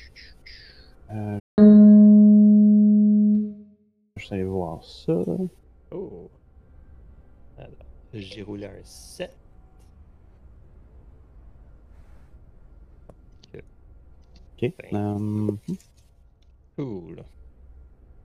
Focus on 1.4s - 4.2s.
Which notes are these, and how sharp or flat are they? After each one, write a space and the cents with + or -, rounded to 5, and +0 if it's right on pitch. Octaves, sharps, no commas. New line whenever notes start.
G#3 +15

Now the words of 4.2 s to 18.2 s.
je vais aller voir ça. Oh. Alors, j'ai roulé un 7. Ok. Ben. Euh, Cool.